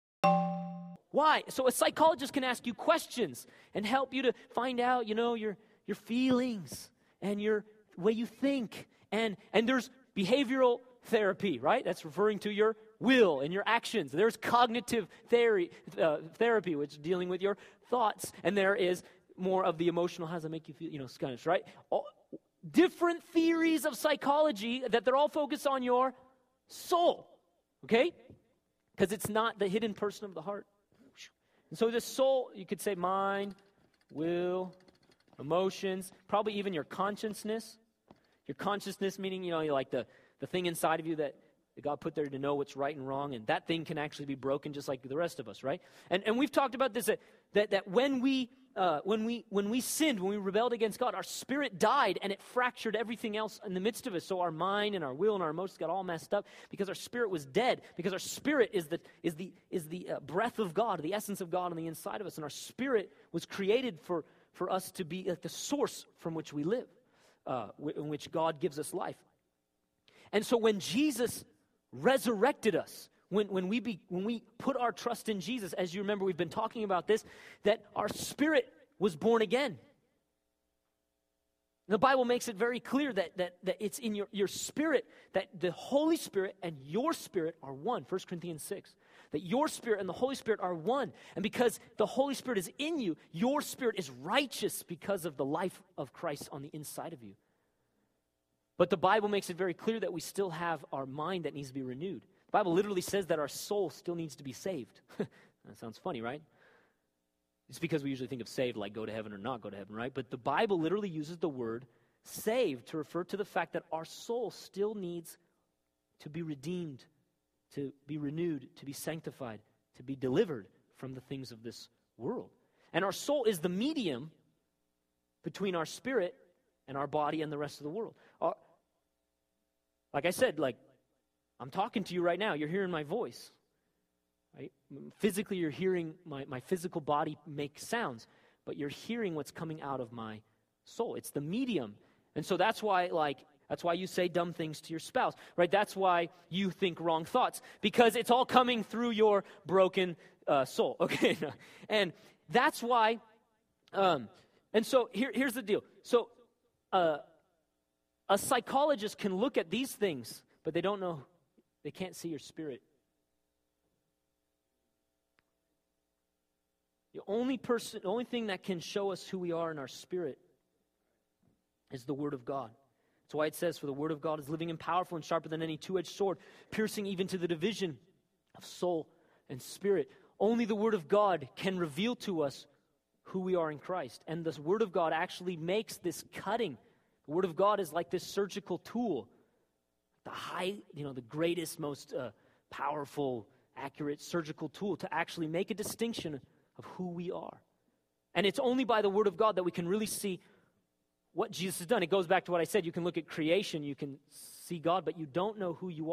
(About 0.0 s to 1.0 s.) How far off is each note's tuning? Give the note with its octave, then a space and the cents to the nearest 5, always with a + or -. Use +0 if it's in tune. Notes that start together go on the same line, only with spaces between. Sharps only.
F3 +0 G5 +0 C6 +25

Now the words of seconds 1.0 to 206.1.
Why? So a psychologist can ask you questions and help you to find out, you know, your, your feelings and your way you think. And, and there's behavioral therapy, right? That's referring to your will and your actions. There's cognitive theory, uh, therapy, which is dealing with your thoughts. And there is more of the emotional, how does it make you feel, you know, skittish, right? All, different theories of psychology that they're all focused on your soul, okay? because it's not the hidden person of the heart. And so, the soul, you could say mind, will, emotions, probably even your consciousness. Your consciousness, meaning, you know, like the, the thing inside of you that, that God put there to know what's right and wrong, and that thing can actually be broken just like the rest of us, right? And, and we've talked about this that, that, that when we uh, when, we, when we sinned, when we rebelled against God, our spirit died and it fractured everything else in the midst of us. So our mind and our will and our emotions got all messed up because our spirit was dead. Because our spirit is the, is the, is the uh, breath of God, the essence of God on the inside of us. And our spirit was created for, for us to be at the source from which we live, uh, in which God gives us life. And so when Jesus resurrected us, when, when, we be, when we put our trust in Jesus, as you remember, we've been talking about this, that our spirit was born again. The Bible makes it very clear that, that, that it's in your, your spirit, that the Holy Spirit and your spirit are one. 1 Corinthians 6. That your spirit and the Holy Spirit are one. And because the Holy Spirit is in you, your spirit is righteous because of the life of Christ on the inside of you. But the Bible makes it very clear that we still have our mind that needs to be renewed. The Bible literally says that our soul still needs to be saved. that sounds funny, right? It's because we usually think of saved like go to heaven or not go to heaven, right? But the Bible literally uses the word saved to refer to the fact that our soul still needs to be redeemed, to be renewed, to be sanctified, to be delivered from the things of this world. And our soul is the medium between our spirit and our body and the rest of the world. Like I said, like I'm talking to you right now. You're hearing my voice. Right? Physically, you're hearing my, my physical body make sounds, but you're hearing what's coming out of my soul. It's the medium. And so that's why, like, that's why you say dumb things to your spouse, right? That's why you think wrong thoughts, because it's all coming through your broken uh, soul, okay? and that's why, um, and so here, here's the deal. So, uh, a psychologist can look at these things, but they don't know they can't see your spirit. The only person, the only thing that can show us who we are in our spirit is the Word of God. That's why it says, For the Word of God is living and powerful and sharper than any two edged sword, piercing even to the division of soul and spirit. Only the Word of God can reveal to us who we are in Christ. And the Word of God actually makes this cutting. The Word of God is like this surgical tool the high, you know, the greatest, most uh, powerful, accurate surgical tool to actually make a distinction of who we are. And it's only by the Word of God that we can really see what Jesus has done. It goes back to what I said. You can look at creation, you can see God, but you don't know who you